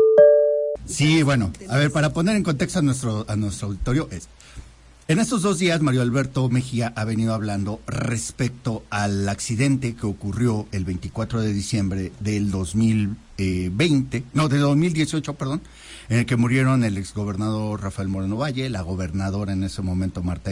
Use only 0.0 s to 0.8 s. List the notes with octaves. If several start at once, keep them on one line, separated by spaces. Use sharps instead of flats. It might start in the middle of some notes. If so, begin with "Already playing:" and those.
Already playing: A4
D5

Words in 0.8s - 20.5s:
Sí, bueno, a ver, para poner en contexto a nuestro, a nuestro auditorio, es, en estos dos días Mario Alberto Mejía ha venido hablando respecto al accidente que ocurrió el 24 de diciembre del 2020, no, del 2018, perdón, en el que murieron el exgobernador Rafael Moreno Valle, la gobernadora en ese momento Marta